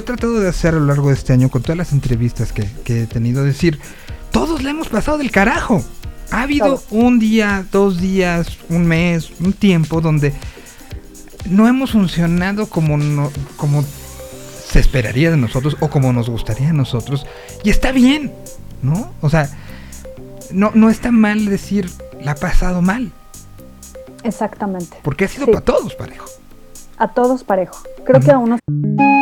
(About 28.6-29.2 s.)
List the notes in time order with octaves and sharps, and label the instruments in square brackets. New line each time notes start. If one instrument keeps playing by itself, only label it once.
[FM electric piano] D3
G#3
[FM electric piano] C#4 [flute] G#5